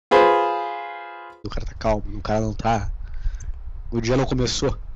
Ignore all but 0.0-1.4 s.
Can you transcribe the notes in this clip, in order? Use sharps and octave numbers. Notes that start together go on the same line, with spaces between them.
F4 G#4 B4 C5